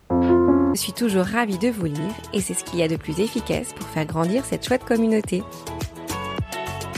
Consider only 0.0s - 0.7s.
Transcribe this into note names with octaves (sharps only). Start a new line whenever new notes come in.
F2
F4
C#4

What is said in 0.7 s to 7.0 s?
suis toujours ravie de vous lire et c'est ce qu'il y a de plus efficace pour faire grandir cette chouette communauté.